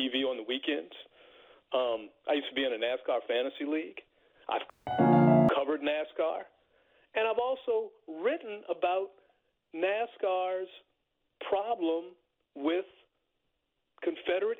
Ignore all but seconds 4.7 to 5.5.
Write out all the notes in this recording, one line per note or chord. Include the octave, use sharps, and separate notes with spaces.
F#5
D3 F3 A#3 C#4 F5
F5
E5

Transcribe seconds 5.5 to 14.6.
covered NASCAR, and I've also written about NASCAR's problem with Confederate